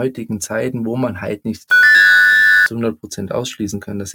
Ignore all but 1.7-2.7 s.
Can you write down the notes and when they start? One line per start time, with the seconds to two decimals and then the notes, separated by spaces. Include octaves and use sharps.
1.71 F#6
1.83 A6
1.95 G#6